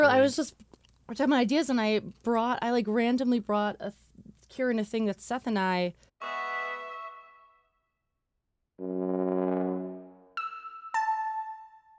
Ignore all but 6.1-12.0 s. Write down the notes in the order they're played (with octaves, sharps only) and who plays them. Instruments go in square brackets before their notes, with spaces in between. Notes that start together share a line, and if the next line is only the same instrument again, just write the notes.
[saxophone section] G#3 B3 [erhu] E5 [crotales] C#6
[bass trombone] F#2
[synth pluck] E6
A5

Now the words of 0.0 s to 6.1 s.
I was just we're talking about ideas, and I brought. I like randomly brought a Kieran a thing that Seth and I